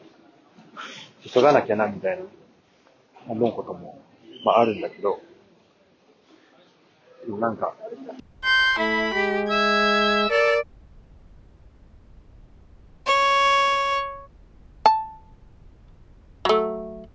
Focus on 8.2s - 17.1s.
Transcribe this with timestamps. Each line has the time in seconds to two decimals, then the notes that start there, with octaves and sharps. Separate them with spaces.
8.44 C6 G6
8.79 A3 E4 B5
9.14 G#3 G4
9.50 E5 G#6
10.30 A4 A#4 D5
13.07 C#5
14.86 A5
16.45 F#3 A3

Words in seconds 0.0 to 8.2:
急がなきゃな、みたいな、思うことも、まああるんだけど、なんか、